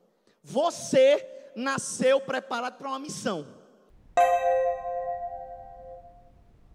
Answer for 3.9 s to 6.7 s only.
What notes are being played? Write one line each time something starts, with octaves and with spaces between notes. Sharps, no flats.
C5 F5 G5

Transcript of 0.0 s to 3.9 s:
Você nasceu preparado para uma missão.